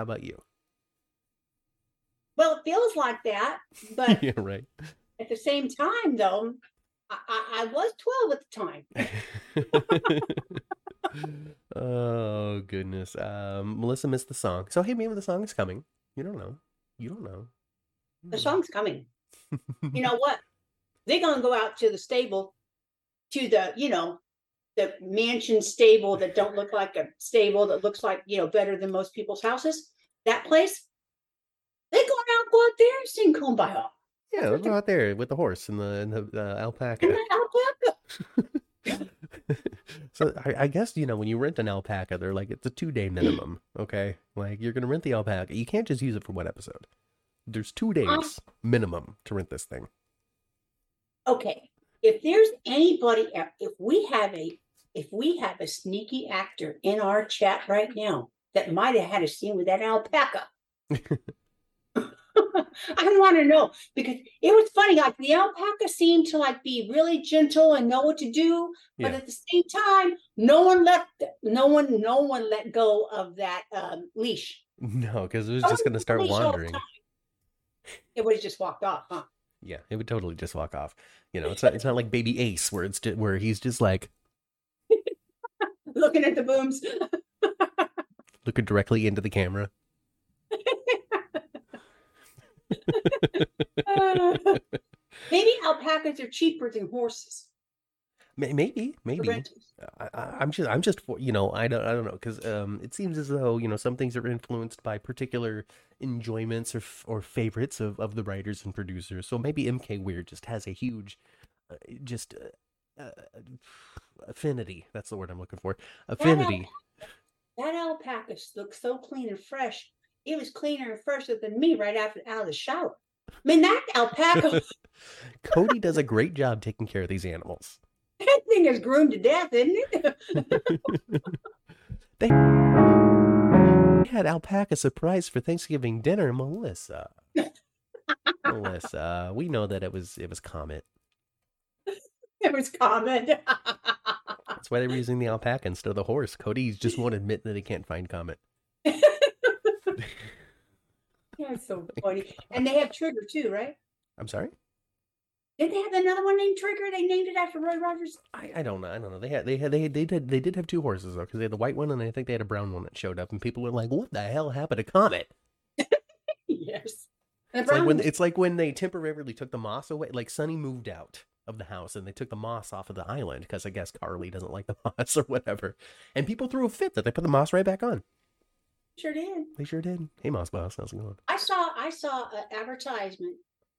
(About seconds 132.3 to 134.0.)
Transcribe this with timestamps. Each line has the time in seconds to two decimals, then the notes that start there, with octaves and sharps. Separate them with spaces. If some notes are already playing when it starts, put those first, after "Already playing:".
Already playing: C#2 C#3 E3 G#3
132.74 A2 G#3 D#4 F#4
133.52 E2 C#3 F#3